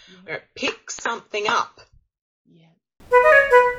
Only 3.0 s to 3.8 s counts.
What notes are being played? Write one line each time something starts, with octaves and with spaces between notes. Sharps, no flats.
B4
D#5
C#5
B4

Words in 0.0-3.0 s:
Yeah. Pick something up. Yeah.